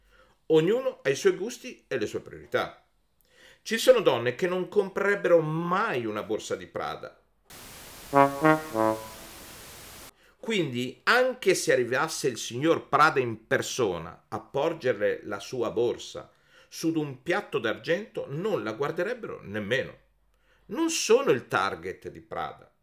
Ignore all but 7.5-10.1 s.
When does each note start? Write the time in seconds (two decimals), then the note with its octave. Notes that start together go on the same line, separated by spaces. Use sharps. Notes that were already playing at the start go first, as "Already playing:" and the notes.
8.14 C#3
8.43 D#3
8.73 A2